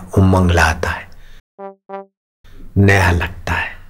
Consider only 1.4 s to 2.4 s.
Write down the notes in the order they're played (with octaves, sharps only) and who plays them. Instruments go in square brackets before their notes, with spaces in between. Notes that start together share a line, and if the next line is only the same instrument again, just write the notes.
[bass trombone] G3
G3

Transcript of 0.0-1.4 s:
उमंग लाता है,